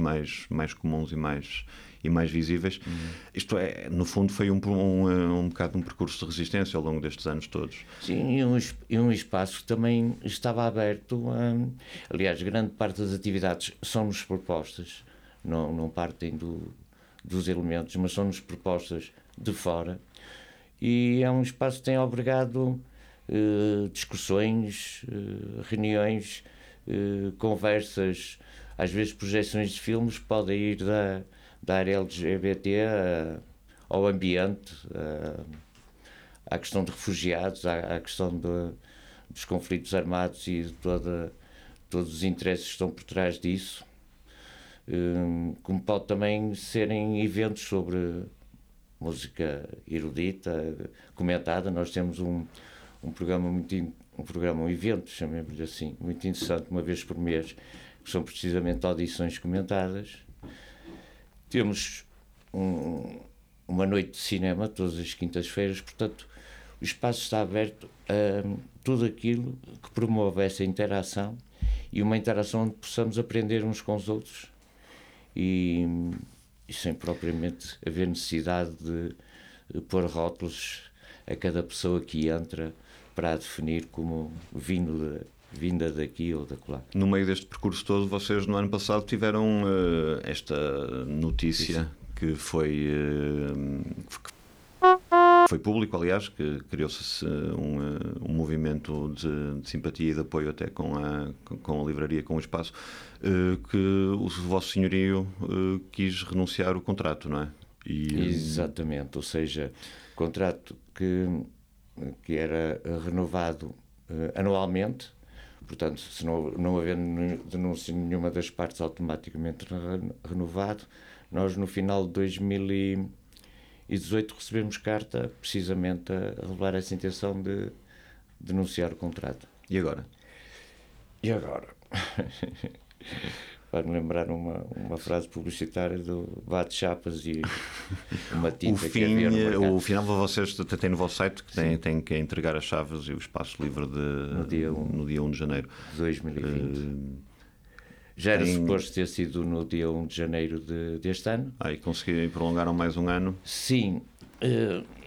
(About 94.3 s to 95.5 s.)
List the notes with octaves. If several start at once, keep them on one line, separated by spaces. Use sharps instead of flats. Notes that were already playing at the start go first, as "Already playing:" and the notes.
F#4
F4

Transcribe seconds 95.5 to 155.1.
foi público, aliás, que criou-se um, uh, um movimento de, de, simpatia e de apoio até com a, com a livraria, com o espaço, que o Vosso Senhorio quis renunciar o contrato, não é? E, Exatamente, ou seja, contrato que, que era renovado anualmente, Portanto, se não, não havendo denúncia nenhuma das partes automaticamente renovado, nós no final de 2018 recebemos carta precisamente a revelar essa intenção de denunciar o contrato. E agora? E agora? para me lembrar uma, uma frase publicitária do bate chapas e uma O tinta que fim, havia no o final vocês têm no vosso site que têm, têm que entregar as chaves e o espaço livre de, no, dia um. no dia 1 de janeiro. 2020. Já era em- suposto ter sido no dia 1 de janeiro de- deste ano. Aí consegui prolongaram mais um ano. Sim, eh,